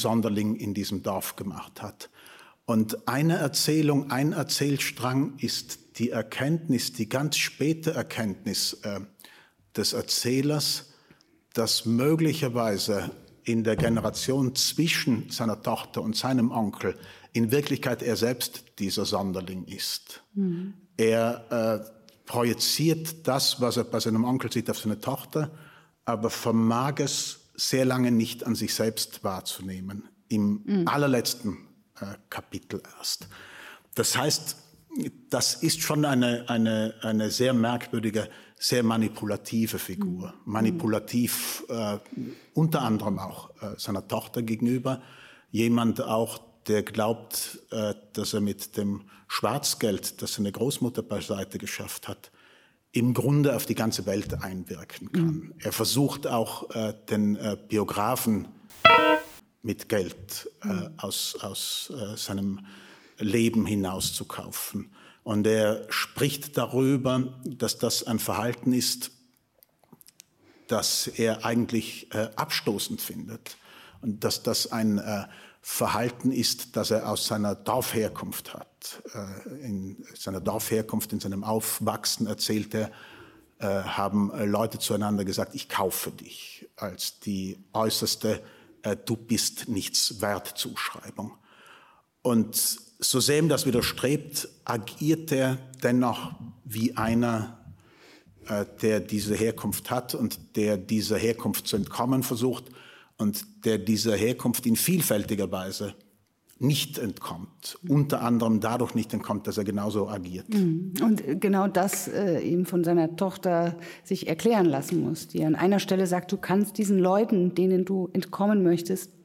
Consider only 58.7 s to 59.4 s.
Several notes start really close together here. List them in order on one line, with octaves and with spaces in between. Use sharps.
E5 A#4 B4 D#4